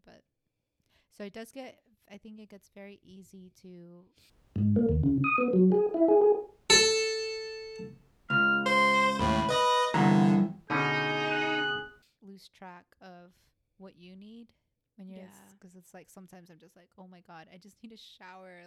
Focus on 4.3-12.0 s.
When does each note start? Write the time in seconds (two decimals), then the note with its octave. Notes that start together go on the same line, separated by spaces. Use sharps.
4.56 G#2
4.76 A#3
4.89 D#2
5.03 C#3
5.24 D#6
5.38 B3
5.53 F#3
5.72 G#4
5.94 E4
6.08 G#4
6.22 G#4
6.70 A4
8.30 C#2 F6
8.66 C5 C6
9.19 D#2 A2 B5
9.49 B4 D#5 A#6
9.94 G2 D3 E3 B3 A#5
10.70 B2 D3 C#4 D#4 G#4 G6
11.31 F#6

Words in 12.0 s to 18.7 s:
lose track of what you need when you're Yeah. because it's like sometimes I'm just like, oh my god, I just need a shower.